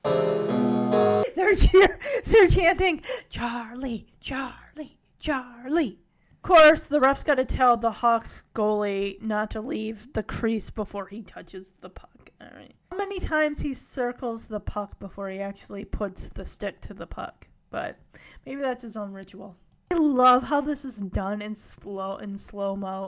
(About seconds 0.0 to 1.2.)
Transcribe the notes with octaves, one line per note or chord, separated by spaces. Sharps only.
C#2 C3 E3 C4 D4
C#2 B2
G#2 D#3 F#3 G#3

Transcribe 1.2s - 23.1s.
They're they're chanting, Charlie, Charlie, Charlie Of course, the ref's got to tell the Hawks goalie not to leave the crease before he touches the puck. All right. How many times he circles the puck before he actually puts the stick to the puck? But maybe that's his own ritual. I love how this is done in slow in slow mo.